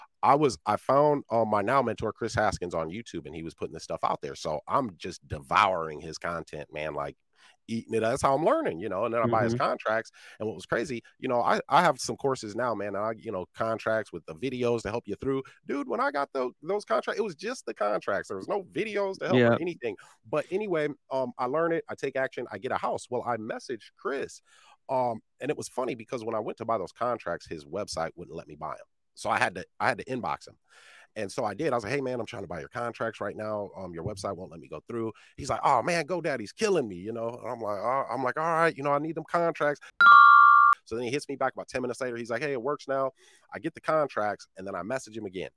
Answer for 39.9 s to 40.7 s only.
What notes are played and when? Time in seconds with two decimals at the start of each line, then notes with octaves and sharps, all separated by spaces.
40.01 F6
40.06 D6
40.12 C#6